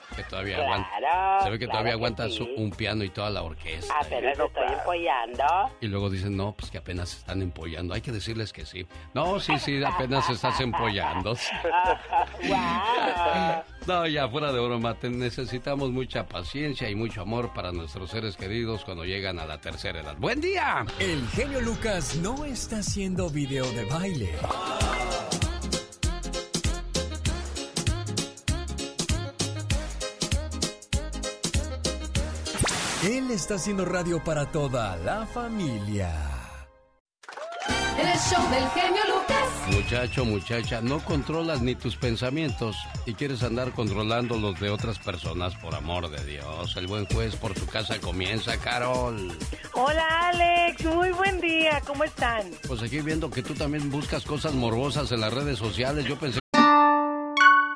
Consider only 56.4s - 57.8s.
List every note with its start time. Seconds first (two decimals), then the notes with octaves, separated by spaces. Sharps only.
56.54 D4 A5 A#5
57.37 C#6 F#6